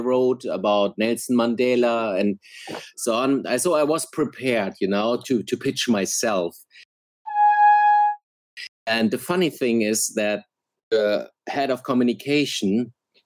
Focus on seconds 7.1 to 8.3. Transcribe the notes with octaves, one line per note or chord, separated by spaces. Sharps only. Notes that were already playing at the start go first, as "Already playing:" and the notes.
G#5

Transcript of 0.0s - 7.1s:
wrote about Nelson Mandela and so on. I, so I was prepared, you know, to, to pitch myself.